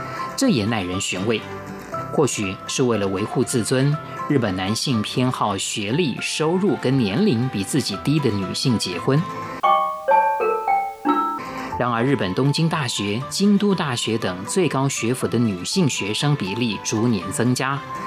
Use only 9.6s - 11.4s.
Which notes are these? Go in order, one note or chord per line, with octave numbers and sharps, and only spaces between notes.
D#5 G5 C#6 D6
C#5 A5
A4 A#4
G5
D4 E4 E6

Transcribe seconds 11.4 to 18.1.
然而，日本东京大学、京都大学等最高学府的女性学生比例逐年增加，